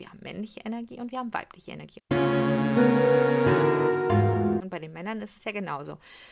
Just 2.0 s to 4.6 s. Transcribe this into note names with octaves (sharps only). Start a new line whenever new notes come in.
D2 C#3 C#4 F4
B3 A#4
D3 E3 D#4 F#4
E2 G#2 F4